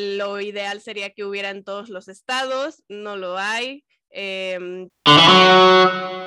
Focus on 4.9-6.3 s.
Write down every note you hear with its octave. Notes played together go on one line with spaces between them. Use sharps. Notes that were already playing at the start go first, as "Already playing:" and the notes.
D3
E3
F#3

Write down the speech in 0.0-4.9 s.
lo ideal sería que hubiera en todos los estados, no lo hay, em,